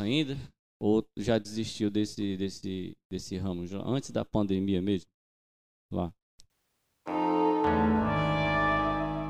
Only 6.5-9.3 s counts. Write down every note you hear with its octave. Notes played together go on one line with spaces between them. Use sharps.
F2 D#4 A4
E2 D3 A3 C#4
G#1 D#3 D5 E5 G#5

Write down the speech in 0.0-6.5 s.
ainda? Ou tu já desistiu desse, desse, desse ramo antes da pandemia mesmo? Lá.